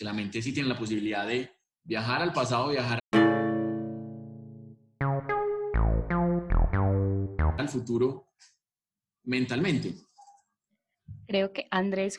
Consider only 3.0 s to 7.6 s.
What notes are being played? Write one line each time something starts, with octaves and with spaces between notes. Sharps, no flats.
A2 C#3 D5
C#3
G#4
A1
F3
E1
G2
D#2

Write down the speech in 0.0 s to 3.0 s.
que la mente sí tiene la posibilidad de viajar al pasado, viajar